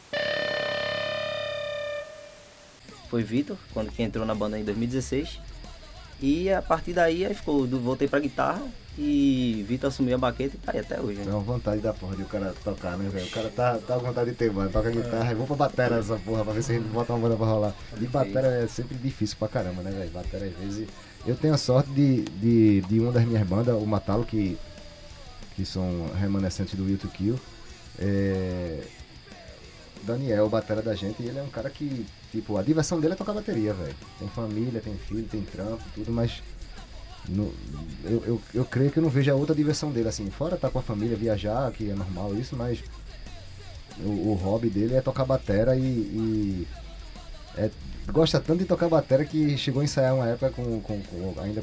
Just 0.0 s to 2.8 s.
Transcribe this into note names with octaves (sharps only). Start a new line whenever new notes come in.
D5 D#5